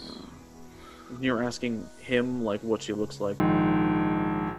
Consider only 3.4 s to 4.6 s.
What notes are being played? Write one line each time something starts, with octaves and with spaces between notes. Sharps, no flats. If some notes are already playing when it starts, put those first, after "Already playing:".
Already playing: A#1 G#2 D#3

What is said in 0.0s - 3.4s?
you're asking him like what she looks like,